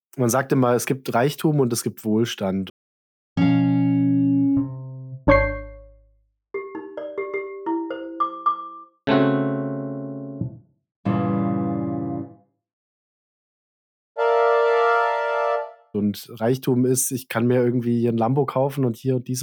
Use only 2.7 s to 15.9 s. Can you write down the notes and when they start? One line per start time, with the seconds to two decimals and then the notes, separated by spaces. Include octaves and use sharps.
3.37 B2 F3 C#4 F5
4.57 C3
5.27 G#1 D4 C#5 C#6 G6 C7
6.54 G4
6.75 D#4
6.97 D5
7.18 G4
7.34 G4
7.66 E4
7.90 C5
8.20 D6
8.46 D6
9.07 C#3 A3 C4 F#4
11.05 G2 A#2 C#3 E3 G3 F4
14.18 A#4 D5 E5 F5 A5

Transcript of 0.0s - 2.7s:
man sagt immer, es gibt Reichtum und es gibt Wohlstand.